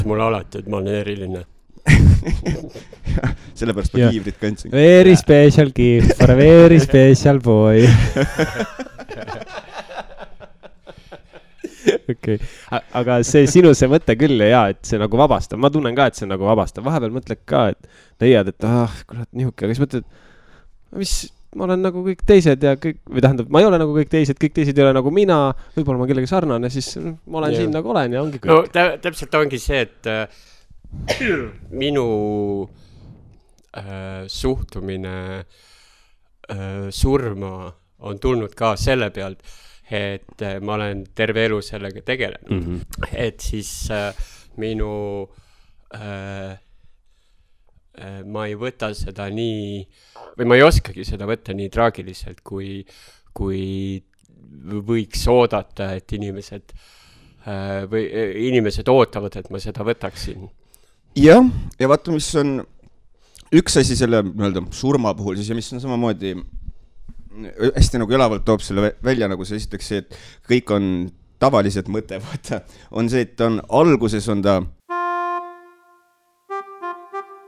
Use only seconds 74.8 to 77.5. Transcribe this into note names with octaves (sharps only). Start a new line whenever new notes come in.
F4
G4
F4
G4